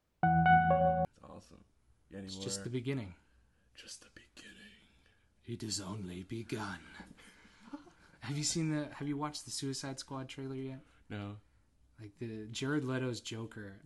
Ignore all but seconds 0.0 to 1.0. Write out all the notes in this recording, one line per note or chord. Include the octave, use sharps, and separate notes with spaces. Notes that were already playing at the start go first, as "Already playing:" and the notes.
E2 E3 F#5
F#5
C#5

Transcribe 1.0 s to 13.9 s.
It's awesome. You any It's more? just the beginning. just the beginning. It has only begun. have you seen the? Have you watched the Suicide Squad trailer yet? No. Like the Jared Leto's Joker.